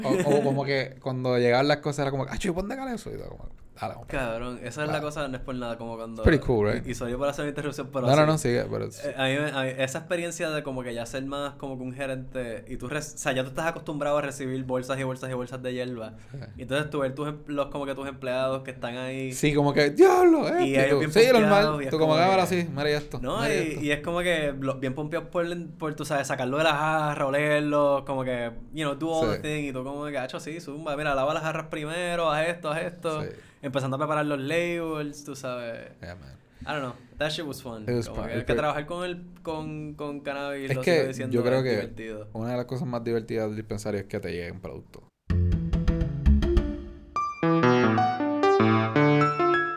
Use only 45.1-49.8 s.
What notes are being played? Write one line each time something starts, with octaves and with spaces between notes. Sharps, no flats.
F2
E3
E3
E3
C#3
C#2
F4
D4
D6
E3
B2
A2
F#5
D4
G4
A2
D3
E6
F4
G#6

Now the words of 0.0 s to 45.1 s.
O, o como que cuando llegaban las cosas era como, ah, chico, pon endecar eso. Y todo como, dale. Cabrón, esa es Ah. la cosa, no es por nada, como cuando... Pretty cool, right? Y, y soy yo para hacer una interrupción, pero No, no, sí. no, sigue, pero... Eh, a mí a mí- esa experiencia de como que ya ser más como que un gerente y tú, res- o sea, ya tú estás acostumbrado a recibir bolsas y bolsas y bolsas de hierba. Sí. Y entonces tú ver tus, los, como que tus empleados que están ahí... Sí, como que, diablo, eh. Y ellos bien sí, normal. Tú como como que ahora que- sí, mira esto. No, mira y, esto. y es como que bien pompeados por, por, tú sabes, sacarlo de la jarra, olerlo, como que, you know, do all Sí. the thing, y tú como que, hacho, sí, zumba, mira, lava las jarras primero, haz esto, haz esto, Sí. Empezando a preparar los labels, tú sabes. Yeah, man. I don't know, that shit was fun. It was Como fun. que, It que trabajar con el, con, con cannabis Es lo que diciendo, yo creo que divertido. una de las cosas más divertidas del dispensario es que te lleguen productos.